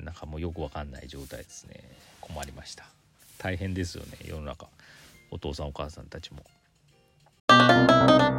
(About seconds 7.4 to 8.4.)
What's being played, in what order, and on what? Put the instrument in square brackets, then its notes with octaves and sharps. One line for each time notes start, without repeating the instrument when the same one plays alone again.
[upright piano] B2 [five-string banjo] G4
[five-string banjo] F#4
F4
[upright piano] C2
[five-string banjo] E4
[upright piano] C2
[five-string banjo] D#4
D4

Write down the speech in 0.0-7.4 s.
なんかもうよくわかんない状態ですね。困りました。大変ですよね世の中。お父さんお母さんたちも。